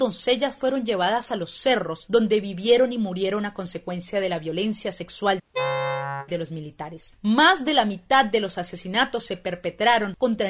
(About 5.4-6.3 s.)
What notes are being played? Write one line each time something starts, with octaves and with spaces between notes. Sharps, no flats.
C#3 C5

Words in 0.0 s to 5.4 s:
doncellas, fueron llevadas a los cerros, donde vivieron y murieron a consecuencia de la violencia sexual